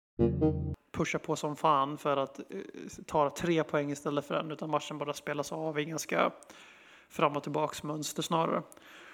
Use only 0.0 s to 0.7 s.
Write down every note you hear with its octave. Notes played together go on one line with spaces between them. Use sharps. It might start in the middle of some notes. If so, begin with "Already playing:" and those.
E2 A#2 C#3 F#3
D#3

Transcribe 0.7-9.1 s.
pusha på som fan för att eh, ta tre poäng istället för en. Utan matchen bara spelas av i ganska fram och tillbaks mönster snarare.